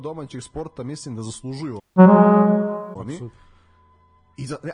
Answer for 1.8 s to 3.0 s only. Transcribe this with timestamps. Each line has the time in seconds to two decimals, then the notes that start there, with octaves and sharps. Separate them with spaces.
1.98 F#3
2.07 G#3